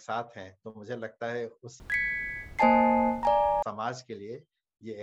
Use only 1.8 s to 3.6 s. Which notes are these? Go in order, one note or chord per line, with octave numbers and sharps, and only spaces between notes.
G#6 B6 C#7
A#3 C5 D#5 G#5 A5 C7
D5 G#5 A#5